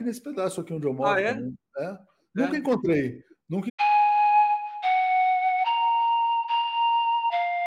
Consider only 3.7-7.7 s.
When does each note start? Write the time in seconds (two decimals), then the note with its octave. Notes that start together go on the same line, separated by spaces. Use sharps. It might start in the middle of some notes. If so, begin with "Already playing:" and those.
3.79 G#5
4.83 F#5
5.65 A#5
6.48 A#5
7.31 F5